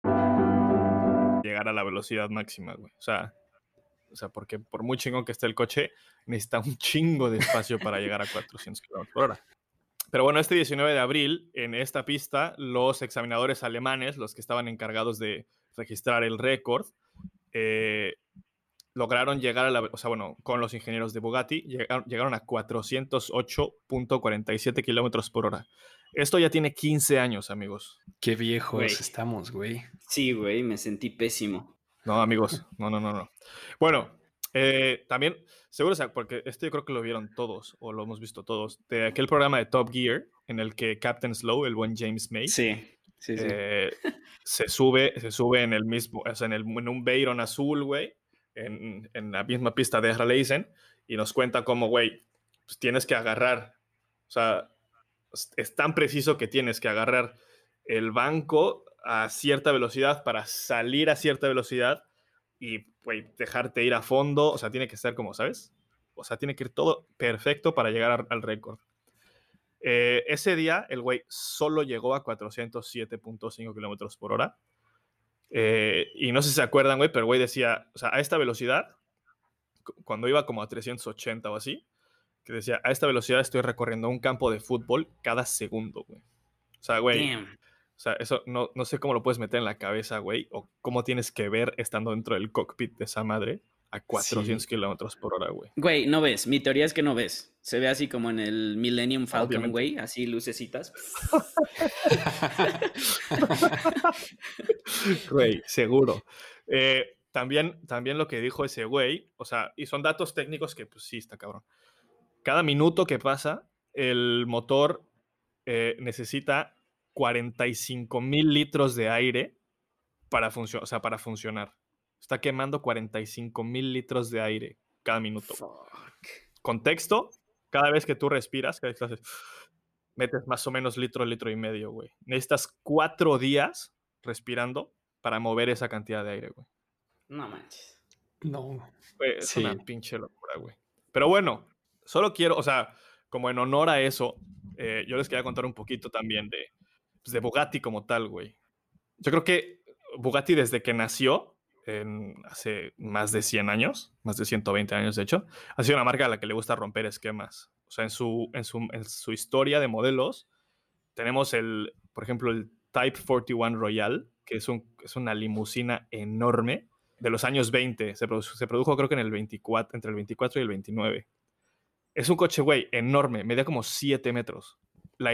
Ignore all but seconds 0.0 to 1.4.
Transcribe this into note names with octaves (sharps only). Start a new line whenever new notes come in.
G2 G3 B3 G4 E5
G2 G3 B3 G4 E5
G2 G3 B3 G4 E5
G2 G3 B3 G4 E5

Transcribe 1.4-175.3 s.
llegar a la velocidad máxima, güey. O sea, o sea, porque por muy chingón que esté el coche, necesita un chingo de espacio para llegar a 400 kilómetros por hora. Pero bueno, este 19 de abril, en esta pista, los examinadores alemanes, los que estaban encargados de registrar el récord, eh, lograron llegar a la, o sea, bueno, con los ingenieros de Bugatti, llegaron, llegaron a 408.47 kilómetros por hora. Esto ya tiene 15 años, amigos. Qué viejos Güey. estamos, güey. Sí, güey, me sentí pésimo. No, amigos, no, no, no, no. Bueno, eh, también, seguro, o sea, porque esto yo creo que lo vieron todos, o lo hemos visto todos, de aquel programa de Top Gear, en el que Captain Slow, el buen James May, Sí, sí, sí. eh, se sube, se sube en el mismo, o sea, en, el, en un Veyron azul, güey, en, la misma pista de Raleigh, y nos cuenta cómo, güey, pues tienes que agarrar, o sea, es- tan preciso que tienes que agarrar el banco a cierta velocidad para salir a cierta velocidad y, dejarte ir a fondo, o sea, tiene que ser como, ¿sabes? O sea, tiene que ir todo perfecto para llegar al récord. Eh, ese día el güey solo llegó a 407.5 kilómetros por hora. Eh, y no sé si se acuerdan, güey, pero el güey decía, o sea, a esta velocidad, cu- cuando iba como a 380 o así, que decía, a esta velocidad estoy recorriendo un campo de fútbol cada segundo, güey. O sea, güey, Damn. o sea, eso no, no sé cómo lo puedes meter en la cabeza, güey, o cómo tienes que ver estando dentro del cockpit de esa madre a 400 kilómetros por hora, güey. Güey, no ves. Mi teoría es que no ves. Se ve así como en el Millennium Falcon, Obviamente. güey. Así lucecitas. Güey, seguro. Eh, también, también lo que dijo ese güey, o sea, y son datos técnicos que, pues sí, está cabrón. Cada minuto que pasa, el motor eh, necesita 45 mil litros de aire para, funcio- o sea, para funcionar. Está quemando 45 mil litros de aire cada minuto. Fuck. Contexto, cada vez que tú respiras, cada vez que haces, metes más o menos litro, litro y medio, güey. Necesitas cuatro días respirando para mover esa cantidad de aire, güey. No manches. no. Güey, Es Sí. una pinche locura, güey. Pero bueno, solo quiero, o sea, como en honor a eso, eh, yo les quería contar un poquito también de, pues, de Bugatti como tal, güey. Yo creo que Bugatti desde que nació, hace más de 100 años, más de 120 años de hecho, ha sido una marca a la que le gusta romper esquemas. O sea, en su, en su, en su historia de modelos, tenemos el, por ejemplo, el Type 41 Royal, que es, un, es una limusina enorme de los años 20. Se produjo, creo que en el 24, entre el 24 y el 29. Es un coche, güey, enorme, medía como 7 metros. La